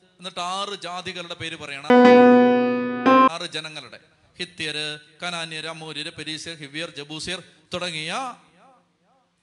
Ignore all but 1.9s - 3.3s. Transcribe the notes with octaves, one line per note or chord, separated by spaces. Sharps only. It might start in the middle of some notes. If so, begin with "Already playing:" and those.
Already playing: B3
B3
C4